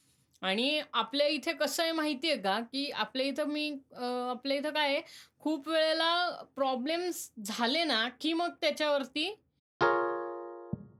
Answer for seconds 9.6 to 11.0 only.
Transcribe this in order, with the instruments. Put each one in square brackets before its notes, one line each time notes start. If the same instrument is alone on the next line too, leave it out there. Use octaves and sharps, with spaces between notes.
[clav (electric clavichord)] F4 G#4 A#4 C#5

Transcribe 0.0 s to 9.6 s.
आणि आपल्या इथे कसं आहे माहिती आहे का की आपल्या इथं मी आपल्या इथं काय खूप वेळेला प्रॉब्लेम्स झाले ना की मग त्याच्यावरती